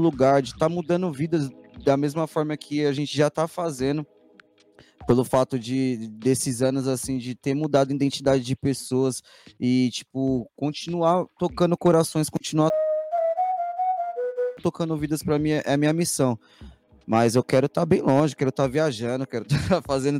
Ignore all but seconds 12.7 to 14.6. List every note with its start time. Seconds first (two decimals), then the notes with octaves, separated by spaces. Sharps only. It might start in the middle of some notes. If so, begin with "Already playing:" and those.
Already playing: D#5
13.12 F5
13.18 E5
13.37 F#5
13.57 F5
13.77 F#5
13.97 F5
14.16 B4
14.37 B4